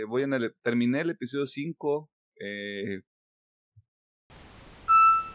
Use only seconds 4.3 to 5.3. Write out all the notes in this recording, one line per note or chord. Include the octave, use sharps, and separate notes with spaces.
E6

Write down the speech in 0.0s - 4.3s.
voy en el, terminé el episodio 5. Eh,